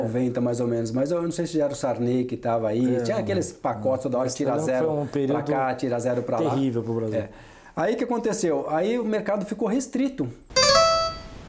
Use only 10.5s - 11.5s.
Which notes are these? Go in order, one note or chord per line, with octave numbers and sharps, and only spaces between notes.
C5
D5
C#5
E5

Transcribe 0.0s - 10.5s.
90 mais ou menos. Mas eu não sei se já era o Sarney que estava aí. É, Tinha aqueles pacotes toda hora, tira zero um pra cá, tira zero pra lá. Terrível pro Brasil. É. Aí o que aconteceu? Aí o mercado ficou restrito.